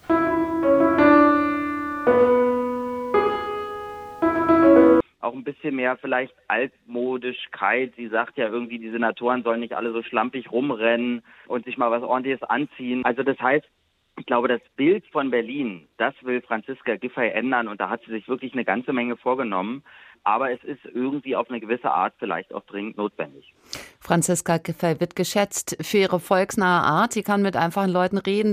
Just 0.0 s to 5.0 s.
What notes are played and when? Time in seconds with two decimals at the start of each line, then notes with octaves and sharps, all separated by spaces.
0.10 E4
0.27 E4
0.63 C#4
0.80 E4
0.98 D4
2.07 B3
3.14 G#4
4.22 E4
4.36 E4
4.49 E4
4.62 C#4
4.76 B3